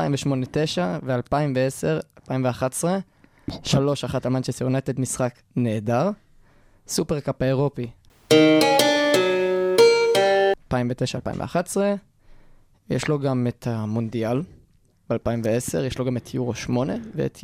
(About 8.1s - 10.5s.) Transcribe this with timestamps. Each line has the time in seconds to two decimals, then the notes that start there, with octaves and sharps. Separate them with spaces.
8.31 D#3
8.61 C#4
8.79 D4
9.14 F#3
9.78 A#4
10.15 G3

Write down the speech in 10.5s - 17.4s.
2009-2011. יש לו גם את המונדיאל ב-2010, יש לו גם את יורו 8 ואת